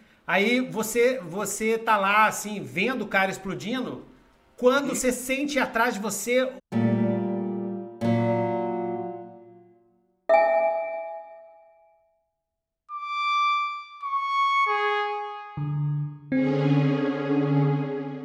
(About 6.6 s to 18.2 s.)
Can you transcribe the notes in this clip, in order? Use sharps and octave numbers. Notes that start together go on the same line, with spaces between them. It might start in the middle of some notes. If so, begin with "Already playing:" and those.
A#2 G3 A3
A#2 F#3
E5 G#5
D6
C#6
G#4
D3
D3 C4 C#4 G#4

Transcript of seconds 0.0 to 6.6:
Aí você você tá lá assim, vendo o cara explodindo, quando você sente atrás de você